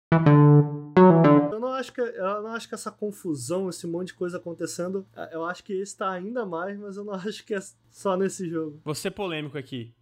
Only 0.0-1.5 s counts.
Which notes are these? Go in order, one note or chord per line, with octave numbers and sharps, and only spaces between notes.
E3
D3
F#3
E3
D3